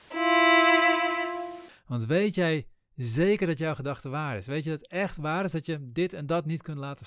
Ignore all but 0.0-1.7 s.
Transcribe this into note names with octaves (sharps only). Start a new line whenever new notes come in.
E4 F4